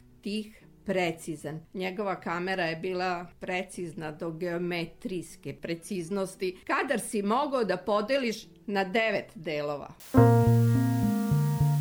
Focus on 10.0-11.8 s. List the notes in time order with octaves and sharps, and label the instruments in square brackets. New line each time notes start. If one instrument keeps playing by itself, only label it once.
[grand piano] C4
[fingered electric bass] A#2 [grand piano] A#3
[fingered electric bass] A#2
C4
G#3
D3
D3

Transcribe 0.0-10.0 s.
tih, precizan. Njegova kamera je bila precizna do geometrijske preciznosti. Kadar si mogao da podeliš na devet delova.